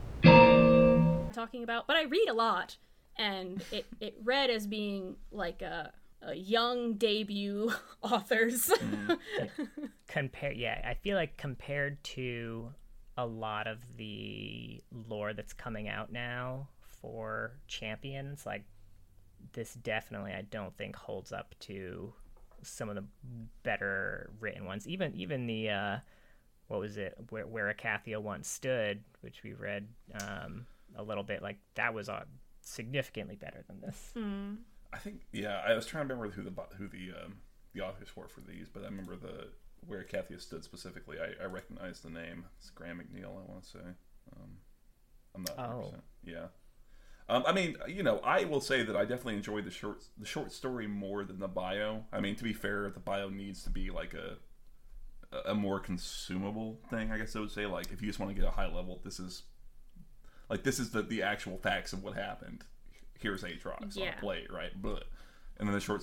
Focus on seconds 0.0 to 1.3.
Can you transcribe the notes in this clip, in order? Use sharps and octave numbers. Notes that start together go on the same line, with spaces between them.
E3 A#3 C5 D5 A#5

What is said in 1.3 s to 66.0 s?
talking about, but I read a lot, and it it read as being like a, a young debut authors. Compare, yeah, I feel like compared to a lot of the lore that's coming out now for champions, like this definitely I don't think holds up to some of the better written ones. Even even the uh, what was it where where Icathia once stood, which we read um, a little bit, like that was uh, significantly better than this. I think yeah. I was trying to remember who the who the um, the authors were for these, but I remember the where Cathia stood specifically. I, I recognize the name. It's Graham McNeill. I want to say. Um, I'm not. 100%. Oh. Yeah. Um, I mean, you know, I will say that I definitely enjoyed the short the short story more than the bio. I mean, to be fair, the bio needs to be like a a more consumable thing. I guess I would say. Like, if you just want to get a high level, this is like this is the the actual facts of what happened. Here's Aatrox on Yeah. a plate, right? But and then the short